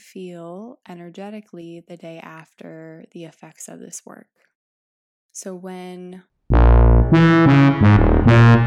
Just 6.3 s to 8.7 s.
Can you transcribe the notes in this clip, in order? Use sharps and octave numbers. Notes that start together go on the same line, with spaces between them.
A#1
E3
C#3
G#2
D#1
A#2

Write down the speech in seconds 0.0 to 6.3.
feel energetically the day after the effects of this work. So, when